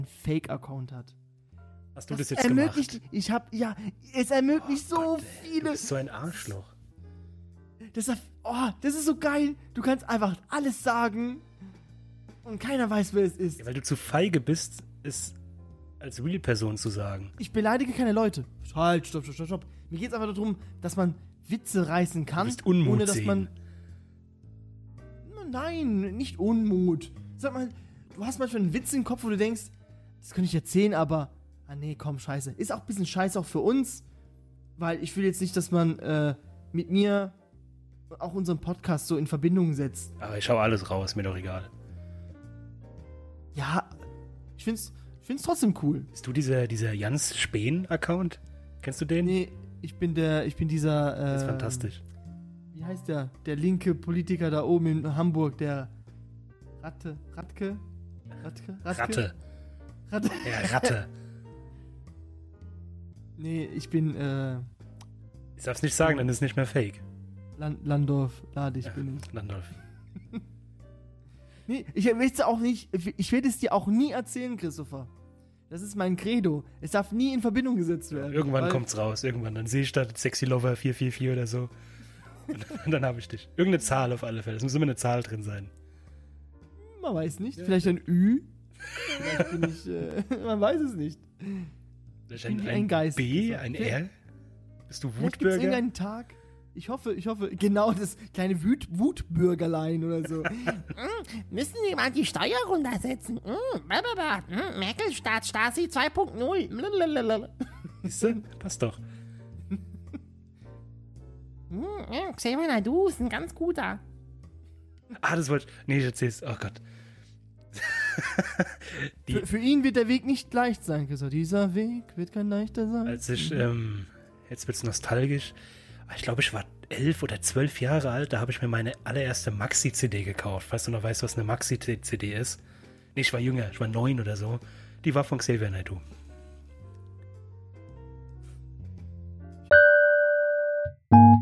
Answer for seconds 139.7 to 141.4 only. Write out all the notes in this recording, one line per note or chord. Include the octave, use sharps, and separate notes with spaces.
D5 F#6 G6
G#2 A#3 G#5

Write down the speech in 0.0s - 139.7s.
Fake-Account hat. Hast du das, jetzt ermöglicht, gemacht? ich hab, ja, es ermöglicht so Gott, ey, Du viele. bist so ein Arschloch. Das ist, oh, das ist so geil. Du kannst einfach alles sagen und keiner weiß, wer es ist. Ja, weil du zu feige bist, es als Real-Person zu sagen. Ich beleidige keine Leute. Halt, stopp, stopp, stopp, stopp. Mir geht's einfach darum, dass man Witze reißen kann, bist Unmut ohne dass sehen. man. Nein, nicht Unmut. Sag mal, du hast manchmal einen Witz im Kopf, wo du denkst, das könnte ich erzählen, aber. Ah nee, komm, scheiße. Ist auch ein bisschen scheiße auch für uns, weil ich will jetzt nicht, dass man äh, mit mir auch unseren Podcast so in Verbindung setzt. Aber ich schau alles raus, mir doch egal. Ja, ich find's, ich find's trotzdem cool. Bist du dieser, dieser Jans Speen-Account? Kennst du den? Nee, ich bin der, ich bin dieser. Äh, Das ist fantastisch. Wie heißt der? Der linke Politiker da oben in Hamburg, der Ratte, Ratke? Ratke? Ratke? Ratte. Ratte. Ja, Ratte. Nee, ich bin äh, Ich darf's nicht sagen, dann ist es nicht mehr fake. Land Landorf, Ladig bin ich. Landolf. Nee, ich will es auch nicht, ich werde es dir auch nie erzählen, Christopher. Das ist mein Credo. Es darf nie in Verbindung gesetzt werden. Irgendwann weil- kommt's raus. Irgendwann. Dann sehe ich da Sexy Lover 444 oder so. Und, und dann habe ich dich. Irgendeine Zahl auf alle Fälle. Es muss immer eine Zahl drin sein. Man weiß nicht. Vielleicht ein Ü. Vielleicht bin ich, äh, man weiß es nicht. Vielleicht bin wie ein Geist. B, ein Vielleicht- R? Bist du Vielleicht gibt es Wutbürger? irgendeinen Tag. Ich hoffe, ich hoffe, genau das kleine Wut Wutbürgerlein oder so. Müssen Sie mal die Steuer runtersetzen? Mm, blablabla. Mm, Merkel-Staat, Stasi 2.0. Blablabla. Siehst du? Passt doch. Xavier Naidu ist ein ganz guter. Ah, das wollte ich. Nee, ich erzähl's. Oh Gott. Die- für, für ihn wird der Weg nicht leicht sein, Christoph. Dieser Weg wird kein leichter sein. Als ich, ähm, jetzt wird's nostalgisch. Ich glaube, ich war elf oder zwölf Jahre alt. Da habe ich mir meine allererste Maxi-CD gekauft. Falls du noch weißt, was eine Maxi-CD ist. Nee, ich war jünger. Ich war neun oder so. Die war von Xavier Naidoo. Ich